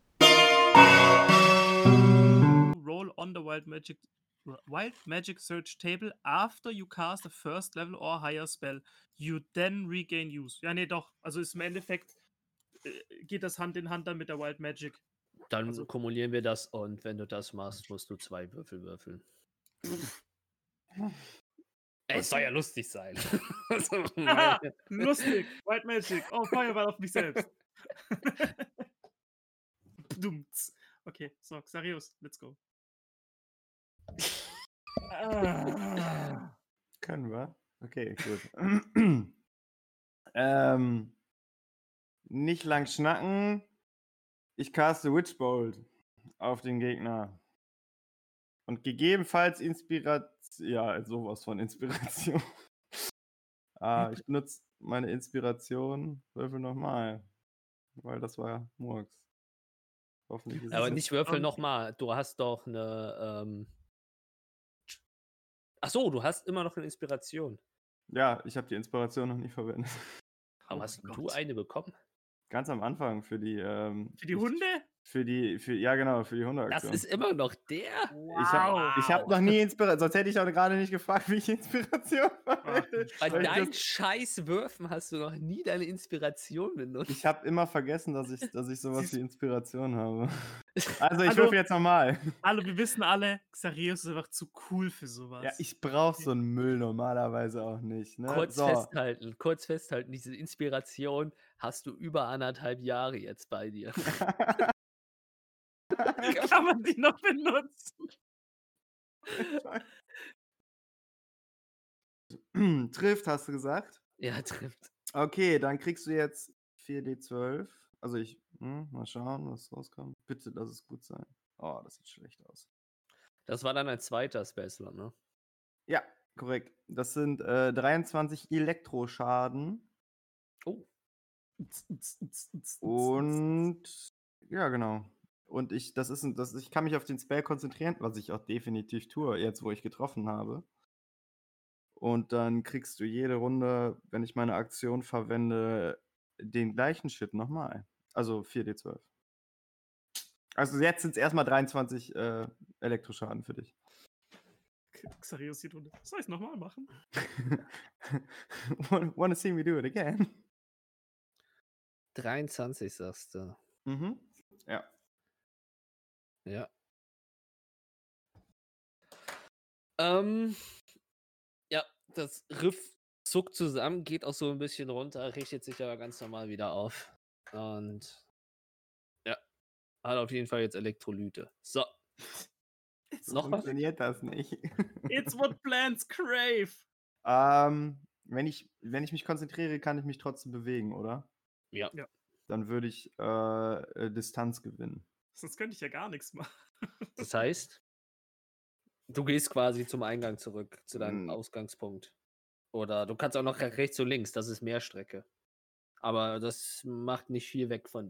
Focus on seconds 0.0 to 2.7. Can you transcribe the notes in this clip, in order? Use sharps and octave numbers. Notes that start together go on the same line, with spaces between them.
F4 A#4 D#5
F#2 B2 F#4 A#5
F#3
B2 G3
D3